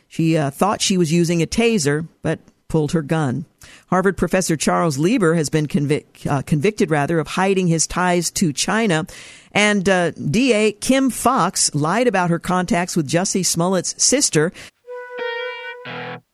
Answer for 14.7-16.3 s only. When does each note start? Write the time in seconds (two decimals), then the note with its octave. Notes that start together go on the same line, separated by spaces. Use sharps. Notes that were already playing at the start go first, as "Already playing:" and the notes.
14.85 B4
15.19 A#4
15.86 B2 E3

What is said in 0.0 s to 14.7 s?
She uh, thought she was using a taser, but pulled her gun. Harvard professor Charles Lieber has been convic- uh, convicted rather of hiding his ties to China. And uh, DA Kim Foxx lied about her contacts with Jussie Smollett's sister,